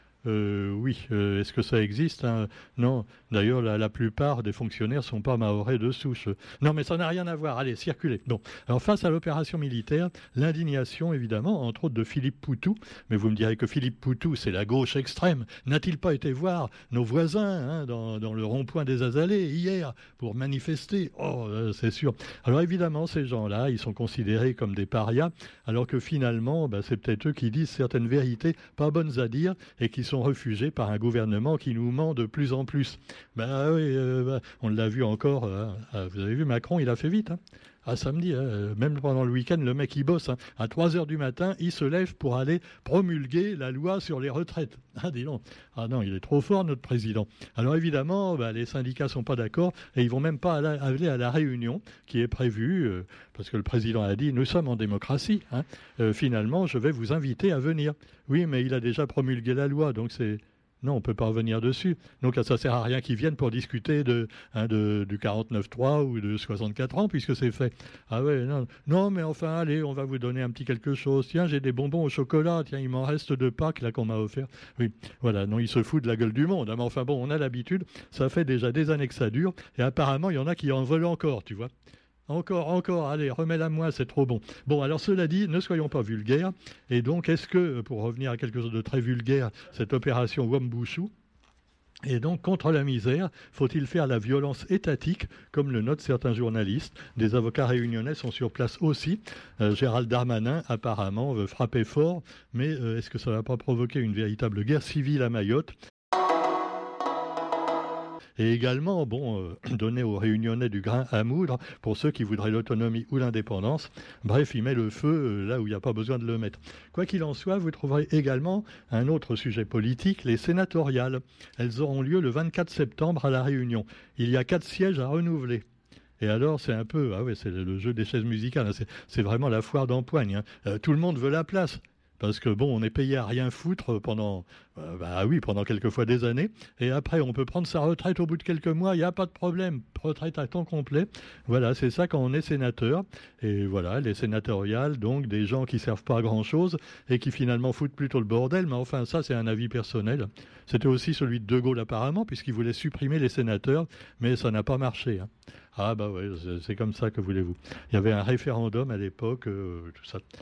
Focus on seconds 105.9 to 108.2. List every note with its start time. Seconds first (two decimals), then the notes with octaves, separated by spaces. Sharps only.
106.13 F#3 F#4
106.29 E3 E4
106.44 F#3 F#4
107.00 F#4
107.06 E3 E4
107.37 E3 E4
107.52 E3 E4
107.68 E3 E4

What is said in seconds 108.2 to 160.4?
Et également, bon, euh, donner aux réunionnais du grain à moudre pour ceux qui voudraient l'autonomie ou l'indépendance. Bref, il met le feu là où il n'y a pas besoin de le mettre. Quoi qu'il en soit, vous trouverez également un autre sujet politique, les sénatoriales. Elles auront lieu le 24 septembre à La Réunion il y a quatre sièges à renouveler. Et alors, c'est un peu, ah ouais, c'est le jeu des chaises musicales. Hein. C'est vraiment la foire d'empoigne. Hein. Euh, tout le monde veut la place. parce que bon, on est payé à rien foutre pendant, euh, bah oui, pendant quelquefois des années, et après on peut prendre sa retraite au bout de quelques mois, il n'y a pas de problème, retraite à temps complet. Voilà, c'est ça quand on est sénateur, et voilà, les sénatoriales, donc des gens qui servent pas à grand chose et qui finalement foutent plutôt le bordel, mais enfin ça c'est un avis personnel. C'était aussi celui de De Gaulle apparemment, puisqu'il voulait supprimer les sénateurs, mais ça n'a pas marché. Hein. Ah bah ouais, c'est comme ça que voulez-vous. Il y avait un référendum à l'époque, euh, tout ça.